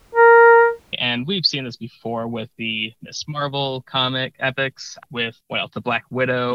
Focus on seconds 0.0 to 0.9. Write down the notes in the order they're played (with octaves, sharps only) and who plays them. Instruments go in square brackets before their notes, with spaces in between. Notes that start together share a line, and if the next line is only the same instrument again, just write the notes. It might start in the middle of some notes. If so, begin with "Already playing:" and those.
[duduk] A#4